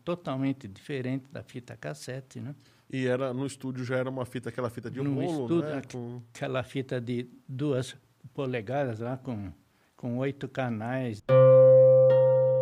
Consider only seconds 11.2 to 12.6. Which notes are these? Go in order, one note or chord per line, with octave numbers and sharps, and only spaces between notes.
C3
A#4